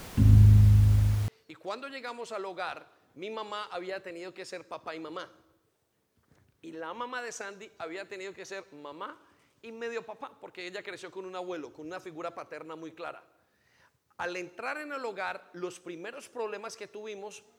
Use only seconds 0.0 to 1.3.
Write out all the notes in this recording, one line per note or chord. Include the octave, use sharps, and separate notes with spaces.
G#1 D#2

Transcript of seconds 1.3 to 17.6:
y cuando llegamos al hogar, mi mamá había tenido que ser papá y mamá. Y la mamá de Sandy había tenido que ser mamá y medio papá, porque ella creció con un abuelo, con una figura paterna muy clara. Al entrar en el hogar, los primeros problemas que tuvimos